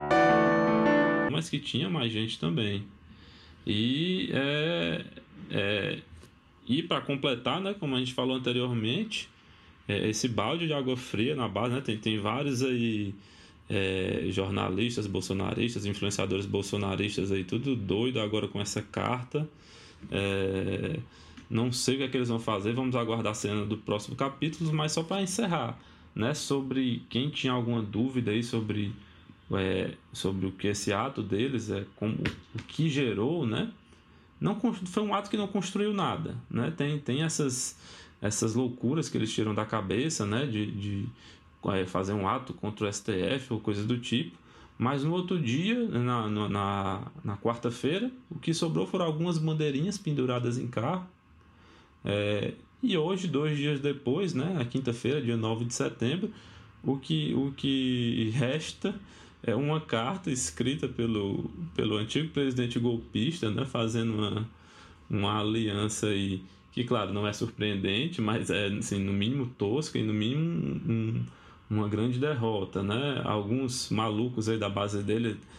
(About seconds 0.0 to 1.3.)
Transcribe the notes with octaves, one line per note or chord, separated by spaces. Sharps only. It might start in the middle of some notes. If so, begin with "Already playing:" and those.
Already playing: D2
E3 D5 F#5
A3
A3
A3
D4
D4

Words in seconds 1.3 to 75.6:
Mas que tinha mais gente também. E é, é e para completar, né? Como a gente falou anteriormente, é, esse balde de água fria na base, né? Tem, tem vários aí é, jornalistas bolsonaristas, influenciadores bolsonaristas aí, tudo doido agora com essa carta. É, não sei o que, é que eles vão fazer, vamos aguardar a cena do próximo capítulo, mas só para encerrar, né, sobre quem tinha alguma dúvida aí sobre, é, sobre o que esse ato deles é, como, o que gerou, né, não foi um ato que não construiu nada, né, tem, tem essas essas loucuras que eles tiram da cabeça, né, de, de fazer um ato contra o STF ou coisas do tipo. Mas no outro dia, na, na, na quarta-feira, o que sobrou foram algumas bandeirinhas penduradas em carro. É, e hoje, dois dias depois, né, na quinta-feira, dia 9 de setembro, o que, o que resta é uma carta escrita pelo, pelo antigo presidente golpista, né, fazendo uma, uma aliança aí, que, claro, não é surpreendente, mas é, assim, no mínimo tosca e no mínimo um, uma grande derrota, né? Alguns malucos aí da base dele,